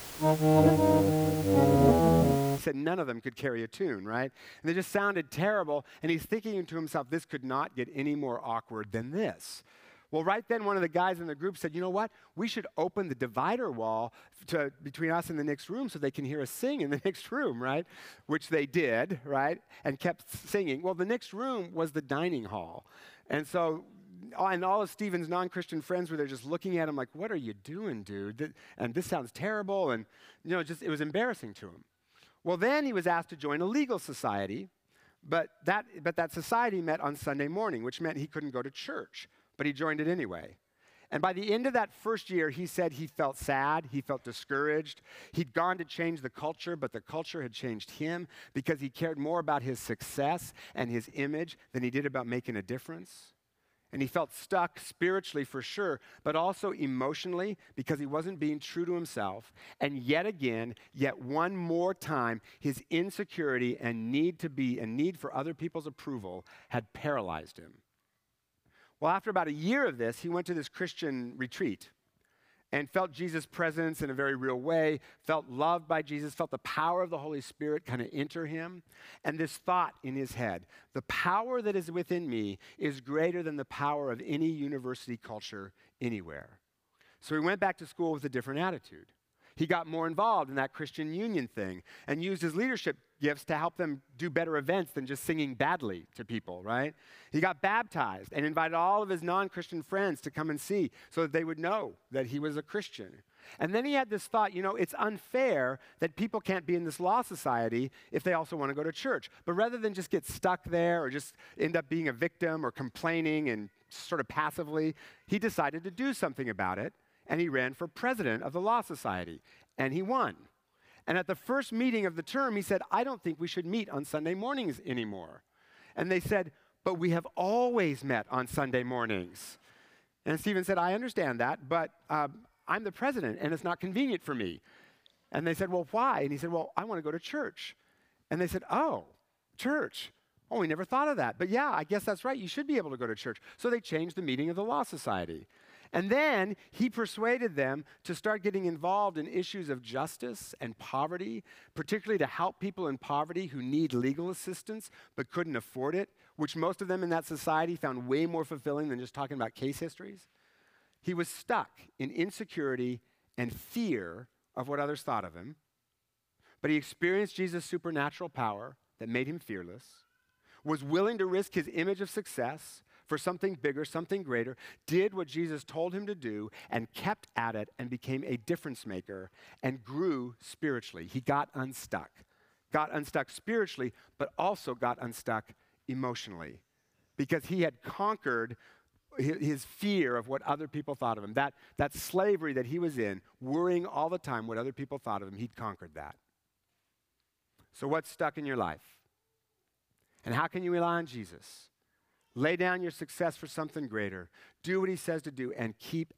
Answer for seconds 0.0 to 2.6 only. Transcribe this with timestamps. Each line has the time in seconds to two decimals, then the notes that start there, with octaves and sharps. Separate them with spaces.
0.21 D#3 D#4
0.37 D#3
0.54 G2 D#4
0.65 E4
0.71 G2
0.76 D#4
0.87 D#3
1.03 D#3
1.20 G2
1.37 G2
1.53 C#3 C#4
1.69 E2
1.85 E3 A#3
2.02 E2 A3
2.18 C#3 G#3
2.29 A#3